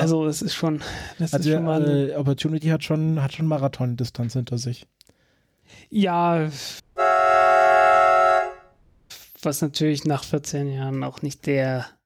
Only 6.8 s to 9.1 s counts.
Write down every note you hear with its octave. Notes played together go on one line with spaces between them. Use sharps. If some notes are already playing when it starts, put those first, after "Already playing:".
F#4 G#4 C#5 E5 F5 E6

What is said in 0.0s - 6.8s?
Also es ist schon, das Also ist schon mal, äh, Opportunity hat schon, hat schon Marathon-Distanz hinter sich. ja,